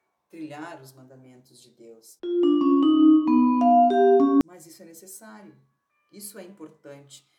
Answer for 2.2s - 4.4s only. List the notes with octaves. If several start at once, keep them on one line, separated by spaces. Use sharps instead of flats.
F4
D4
C#4
D#4
B3
F5
G4
C#4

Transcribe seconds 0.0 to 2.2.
trilhar os mandamentos de Deus.